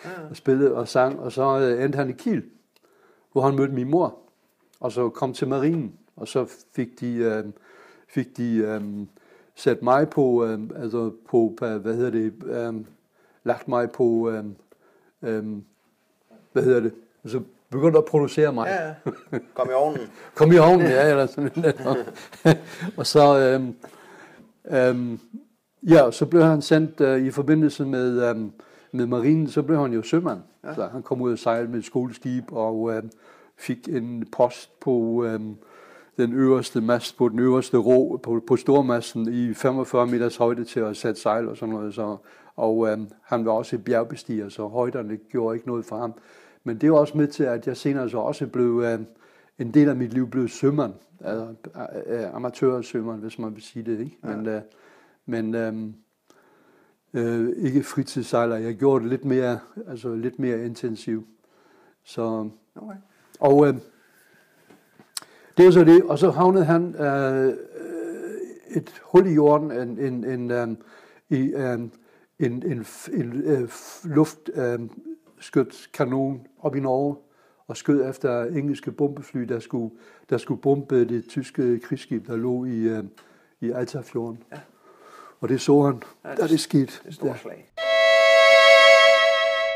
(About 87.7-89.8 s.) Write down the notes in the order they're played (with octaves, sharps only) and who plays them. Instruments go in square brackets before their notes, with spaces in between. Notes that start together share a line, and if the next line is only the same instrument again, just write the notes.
[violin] C#5 E5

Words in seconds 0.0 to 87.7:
og spillede og sang, og så øh, endte han i Kiel, hvor han mødte min mor, og så kom til marinen, og så fik de, øh, fik de øh, sat mig på, øh, altså på, hvad hedder det, øh, lagt mig på, øh, øh, hvad hedder det, så begyndte at producere mig. Ja, ja. Kom i ovnen. Kom i ovnen, ja, eller sådan lidt. og så, øhm, øhm, ja, så blev han sendt øh, i forbindelse med, øhm, med marinen, så blev han jo sømand. Ja. Så han kom ud og sejlede med et skoleskib og øhm, fik en post på øhm, den øverste mast, på den øverste ro, på, på stormassen i 45 meters højde til at sætte sejl og sådan noget. Så, og øhm, han var også et bjergbestiger, så højderne gjorde ikke noget for ham. Men det var også med til, at jeg senere så også blev, øh, en del af mit liv blev sømand, altså øh, amatørsømand, hvis man vil sige det, ikke? Ja. Men, øh, men øh, øh, ikke fritidssejler. Jeg gjorde det lidt mere, altså lidt mere intensivt. Så, Okay. og øh, det var så det, og så havnede han øh, øh, et hul i jorden, en, en, en, øh, i, øh, en, en, en, en øh, luft, øh, skød kanon op i Norge og skød efter engelske bombefly, der skulle, der skulle bombe det tyske krigsskib, der lå i, øh, i Altafjorden. Ja. Og det så han, Ja, det- da det skete. det er et stort slag.